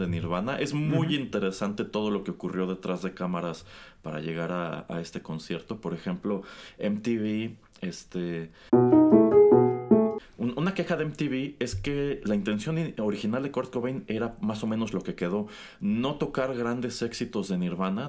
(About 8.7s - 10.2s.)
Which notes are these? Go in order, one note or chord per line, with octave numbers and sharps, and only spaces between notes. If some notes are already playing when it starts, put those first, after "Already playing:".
B2
D#4
A3 E4
G#4
B2
A3